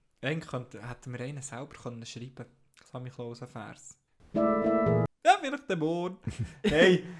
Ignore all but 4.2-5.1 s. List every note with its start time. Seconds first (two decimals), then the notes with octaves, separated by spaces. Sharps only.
4.34 G#3 A3 E4 D5 E5
4.62 A#3 E4 E5
4.86 A#2 E3 G#4 A#4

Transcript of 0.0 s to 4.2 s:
Eigentlich könnte, hätten wir einen selber können schreiben Sammy Klaus ein Vers.